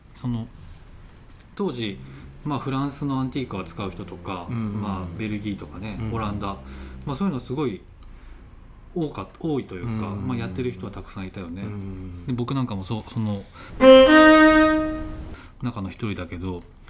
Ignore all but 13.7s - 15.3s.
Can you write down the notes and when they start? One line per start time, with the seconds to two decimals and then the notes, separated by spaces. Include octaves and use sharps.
13.81 C4
14.09 D#4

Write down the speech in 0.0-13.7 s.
その当時まあフランスのアンティークを扱う人とか、うんうんうんまあ、ベルギーとかね、うんオランダ、まあ、そういうのすごい多か多いというか、うんうんまあ、やってる人はたくさんいたよね、うんで僕なんかもそその